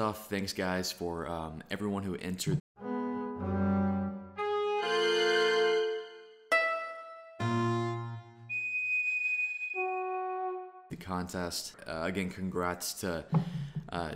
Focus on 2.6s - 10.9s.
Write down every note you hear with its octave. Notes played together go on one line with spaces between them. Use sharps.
G#3 B3
F#2 G3
G#4
F3 A#3 F4 A4 F#6 G6 C7
E5
A#2 F4
D#7
F#4